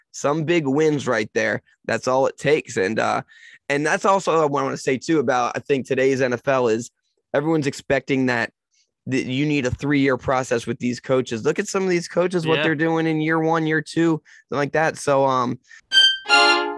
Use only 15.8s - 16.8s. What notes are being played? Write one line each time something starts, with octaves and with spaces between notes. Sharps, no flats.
G6
D4 F4 G#4 F6